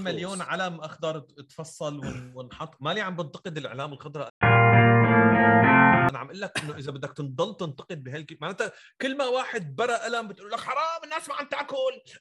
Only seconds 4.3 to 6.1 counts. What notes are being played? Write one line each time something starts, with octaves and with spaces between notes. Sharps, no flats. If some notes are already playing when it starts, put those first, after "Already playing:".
A#2 G3 A#3 F4
A#2 G3 A#3 F4
A2 F3 A#3
A2 F3 A#3
C3 F3 A3 C4
C3 F3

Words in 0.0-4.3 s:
مليون علم أخضر تفصل ون- ونحط مالي عم بنتقد الإعلام الخضراء.